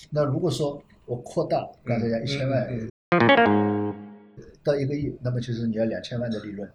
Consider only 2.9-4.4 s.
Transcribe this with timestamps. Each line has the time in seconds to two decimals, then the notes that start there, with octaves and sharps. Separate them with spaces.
3.12 F3
3.20 A#2
3.29 C#4
3.37 A#3
3.46 G#2